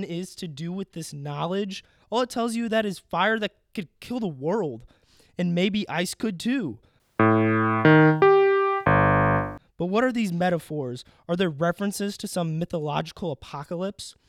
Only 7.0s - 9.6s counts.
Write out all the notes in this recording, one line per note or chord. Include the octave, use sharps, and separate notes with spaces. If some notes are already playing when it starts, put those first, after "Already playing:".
A2
D#3
G4
G1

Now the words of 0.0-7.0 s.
is to do with this knowledge. All it tells you that is fire that could kill the world, and maybe ice could too.